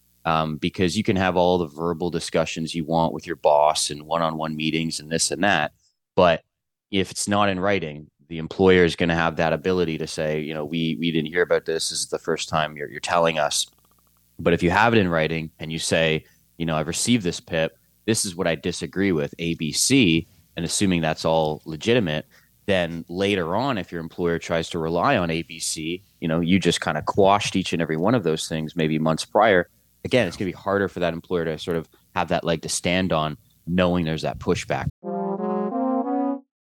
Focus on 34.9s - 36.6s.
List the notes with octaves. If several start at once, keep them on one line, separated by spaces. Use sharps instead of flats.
F3 G3
F#3 G#3
A#3 C4
B3 C#4